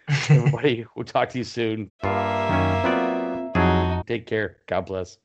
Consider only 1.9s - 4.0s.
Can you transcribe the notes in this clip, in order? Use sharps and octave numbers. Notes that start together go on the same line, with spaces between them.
G2 A#3 F4 E5 F5
F#2 D#3 C#4
F#3 B3 C4 F4 D5
F2 F#3 D#4 E4 F#4 G#4 A5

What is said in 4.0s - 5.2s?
Take care. God bless.